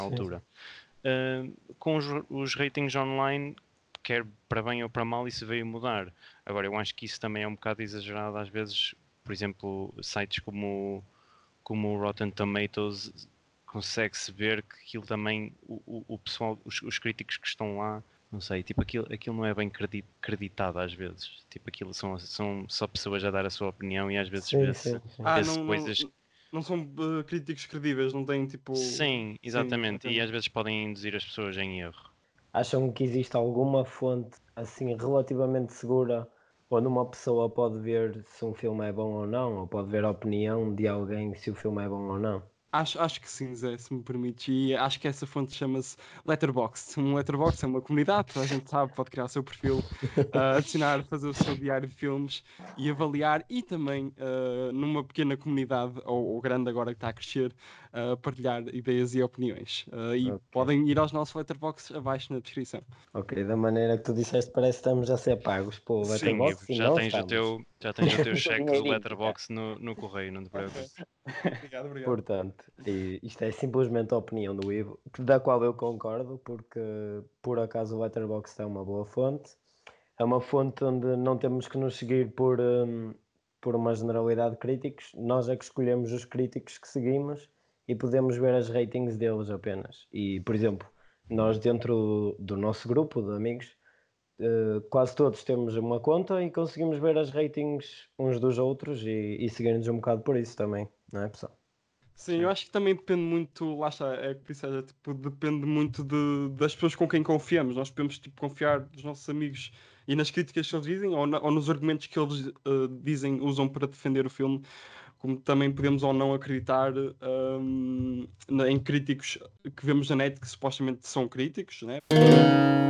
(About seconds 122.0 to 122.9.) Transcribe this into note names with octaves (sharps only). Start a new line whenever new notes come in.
D#3
A#3
B2
D#4
C#3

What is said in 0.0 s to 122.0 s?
altura. uh, com os, os ratings online quer para bem ou para mal isso veio mudar agora eu acho que isso também é um bocado exagerado às vezes por exemplo sites como como o Rotten Tomatoes consegue-se ver que aquilo também o, o, o pessoal os, os críticos que estão lá não sei, tipo, aquilo, aquilo não é bem creditado às vezes. Tipo, aquilo são, são só pessoas a dar a sua opinião e às vezes vê-se ah, coisas. Não, não são uh, críticos credíveis, não têm tipo. Sim, exatamente. Sim, e às vezes podem induzir as pessoas em erro. Acham que existe alguma fonte assim relativamente segura onde uma pessoa pode ver se um filme é bom ou não, ou pode ver a opinião de alguém se o filme é bom ou não? Acho, acho que sim, Zé, se me permite. E acho que essa fonte chama-se Letterboxd. Um Letterboxd é uma comunidade, toda a gente sabe, pode criar o seu perfil, uh, adicionar, fazer o seu diário de filmes e avaliar. E também, uh, numa pequena comunidade, ou, ou, grande agora que está a crescer, uh, partilhar ideias e opiniões. e okay. podem ir aos nossos Letterboxds abaixo na descrição. Ok, da maneira que tu disseste, parece que estamos a ser pagos pelo Letterboxd. Sim, já tens o teu já tens o teu cheque do letterbox no, no correio, não te preocupes. obrigado, obrigado. Portanto, isto é simplesmente a opinião do Ivo, da qual eu concordo, porque por acaso o letterbox é uma boa fonte. É uma fonte onde não temos que nos seguir por, um, por uma generalidade de críticos, nós é que escolhemos os críticos que seguimos e podemos ver as ratings deles apenas. E, por exemplo, nós dentro do nosso grupo de amigos Uh, quase todos temos uma conta e conseguimos ver as ratings uns dos outros e, e seguir-nos um bocado por isso também, não é pessoal? Sim, eu acho que também depende muito, lá está, é que seja, tipo, depende muito de, das pessoas com quem confiamos. Nós podemos tipo, confiar nos nossos amigos e nas críticas que eles dizem ou, na, ou nos argumentos que eles uh, dizem, usam para defender o filme, como também podemos ou não acreditar um, em críticos que vemos na net que supostamente são críticos, né?